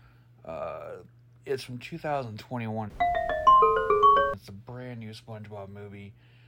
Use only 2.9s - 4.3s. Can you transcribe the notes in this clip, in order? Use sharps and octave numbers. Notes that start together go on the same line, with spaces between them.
F5
E5
D#5
C6
A4
C5
G#4
C#6
C#5